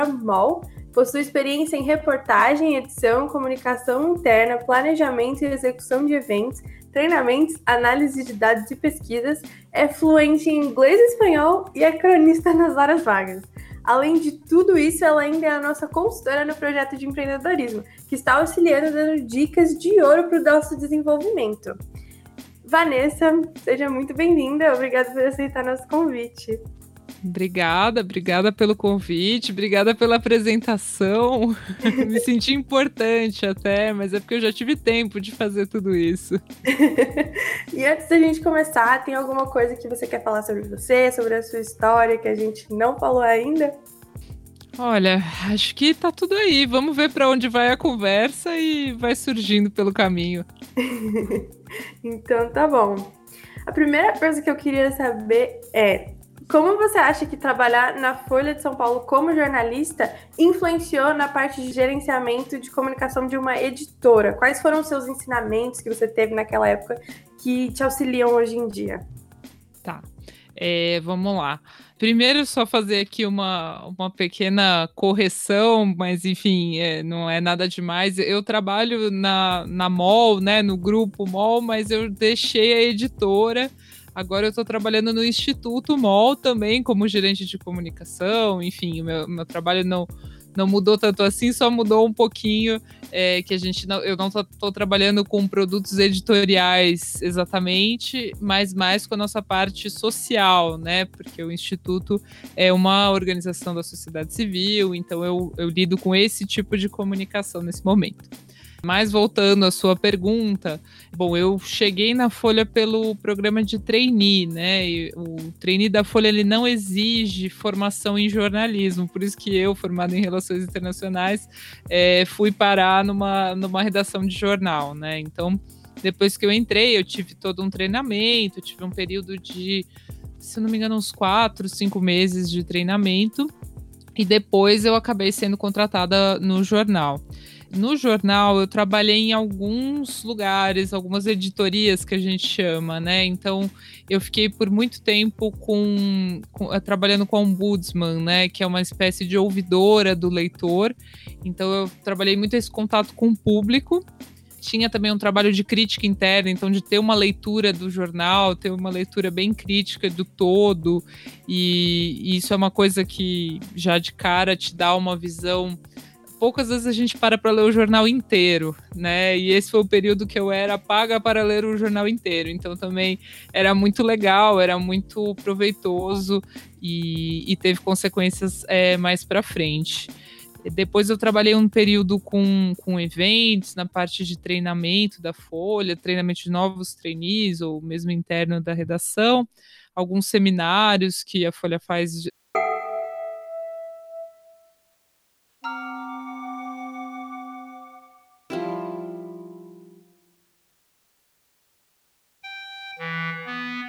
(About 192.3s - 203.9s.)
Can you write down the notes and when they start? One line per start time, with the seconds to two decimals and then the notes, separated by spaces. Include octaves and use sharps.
192.55 A4 E5 F#5 G5
195.64 C4 F#5 A#5 D6 E6 F6
198.50 F3 G3 E4
202.43 G5
202.99 E3
203.46 B3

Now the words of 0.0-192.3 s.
MOL, possui experiência em reportagem, edição, comunicação interna, planejamento e execução de eventos, treinamentos, análise de dados e pesquisas, é fluente em inglês e espanhol e é cronista nas horas vagas. Além de tudo isso, ela ainda é a nossa consultora no projeto de empreendedorismo, que está auxiliando dando dicas de ouro para o nosso desenvolvimento. Vanessa, seja muito bem-vinda. Obrigada por aceitar nosso convite. Obrigada, obrigada pelo convite, obrigada pela apresentação. Me senti importante até, mas é porque eu já tive tempo de fazer tudo isso. e antes da gente começar, tem alguma coisa que você quer falar sobre você, sobre a sua história que a gente não falou ainda? Olha, acho que tá tudo aí. Vamos ver para onde vai a conversa e vai surgindo pelo caminho. então tá bom. A primeira coisa que eu queria saber é como você acha que trabalhar na Folha de São Paulo como jornalista influenciou na parte de gerenciamento de comunicação de uma editora? Quais foram os seus ensinamentos que você teve naquela época que te auxiliam hoje em dia? Tá. É, vamos lá. Primeiro, só fazer aqui uma, uma pequena correção, mas enfim, é, não é nada demais. Eu trabalho na, na MOL, né, no grupo MOL, mas eu deixei a editora Agora eu estou trabalhando no Instituto MOL também, como gerente de comunicação, enfim, o meu, meu trabalho não, não mudou tanto assim, só mudou um pouquinho é, que a gente não, eu não estou trabalhando com produtos editoriais exatamente, mas mais com a nossa parte social, né? Porque o Instituto é uma organização da sociedade civil, então eu, eu lido com esse tipo de comunicação nesse momento. Mas voltando à sua pergunta, bom, eu cheguei na Folha pelo programa de trainee, né? E o trainee da Folha ele não exige formação em jornalismo, por isso que eu, formado em relações internacionais, é, fui parar numa, numa redação de jornal, né? Então, depois que eu entrei, eu tive todo um treinamento, tive um período de, se não me engano, uns quatro, cinco meses de treinamento. E depois eu acabei sendo contratada no jornal no jornal eu trabalhei em alguns lugares, algumas editorias que a gente chama, né? Então eu fiquei por muito tempo com, com eh, trabalhando com a ombudsman, né? Que é uma espécie de ouvidora do leitor. Então eu trabalhei muito esse contato com o público. Tinha também um trabalho de crítica interna, então de ter uma leitura do jornal, ter uma leitura bem crítica do todo, e, e isso é uma coisa que já de cara te dá uma visão poucas vezes a gente para para ler o jornal inteiro, né? E esse foi o período que eu era paga para ler o jornal inteiro. Então também era muito legal, era muito proveitoso e, e teve consequências é, mais para frente. Depois eu trabalhei um período com, com eventos, na parte de treinamento da Folha, treinamento de novos trainees, ou mesmo interno da redação, alguns seminários que a Folha faz